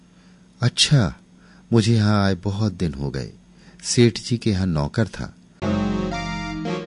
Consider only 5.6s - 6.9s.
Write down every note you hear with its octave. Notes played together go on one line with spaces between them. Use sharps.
F#1 E3 F#3 G#3 C4 D#4
F5 A#5 D6
F3 F#3 A#3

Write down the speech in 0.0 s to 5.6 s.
अच्छा मुझे यहाँ आए बहुत दिन हो गए। सेठ जी के यहाँ नौकर था।